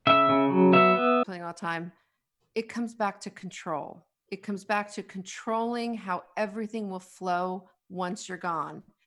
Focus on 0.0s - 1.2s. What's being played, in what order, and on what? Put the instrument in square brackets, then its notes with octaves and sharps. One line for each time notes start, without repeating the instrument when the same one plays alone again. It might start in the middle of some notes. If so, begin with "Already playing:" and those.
[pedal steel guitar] C#3 E5
C#3
F#3
B3 E5
B3